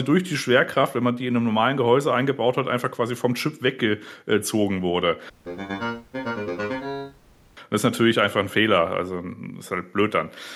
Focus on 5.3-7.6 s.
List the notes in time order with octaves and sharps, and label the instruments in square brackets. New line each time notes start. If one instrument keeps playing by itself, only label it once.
[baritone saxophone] F2
G2
G2
A#2
C3
A#2
G#2
F2
G#2
C3
C#3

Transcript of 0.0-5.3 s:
durch die Schwerkraft, wenn man die in einem normalen Gehäuse eingebaut hat, einfach quasi vom Chip weggezogen wurde.